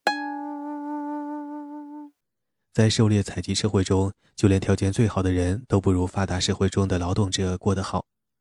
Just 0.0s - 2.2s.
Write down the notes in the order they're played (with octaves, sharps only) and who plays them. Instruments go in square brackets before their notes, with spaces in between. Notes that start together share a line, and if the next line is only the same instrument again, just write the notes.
[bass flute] D4 [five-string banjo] G#5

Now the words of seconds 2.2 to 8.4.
在狩猎采集社会中，就连条件最好的人都不如发达社会中的劳动者过得好，